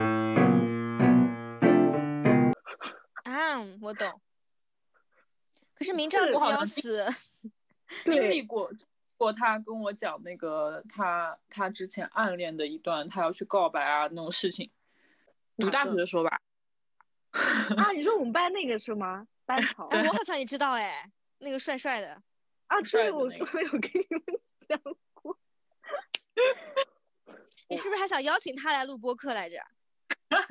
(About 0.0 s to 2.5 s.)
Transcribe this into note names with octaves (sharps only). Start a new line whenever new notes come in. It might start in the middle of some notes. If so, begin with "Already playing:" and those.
Already playing: A2
A#2 C#3 F#3 B3
C2 B2 F#3 B3
C3 F3 A3 D4
D3
C#2 B2 D#3 G#3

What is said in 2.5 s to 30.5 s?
啊，我懂。可是明知道自己要死，经历过。过他跟我讲那个他他之前暗恋的一段，他要去告白啊那种事情，读大学的时候吧。啊，你说我们班那个是吗？班 草，我好像也知道哎，那个帅帅的。啊，对，我我有跟你们讲过。你是不是还想邀请他来录播客来着？